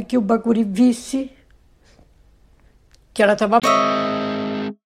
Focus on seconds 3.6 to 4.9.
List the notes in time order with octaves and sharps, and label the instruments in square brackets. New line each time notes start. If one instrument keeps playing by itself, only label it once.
[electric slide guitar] G#3 C4 [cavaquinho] C#5 D#5 E5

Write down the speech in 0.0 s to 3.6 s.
que o Bacuri visse que ela estava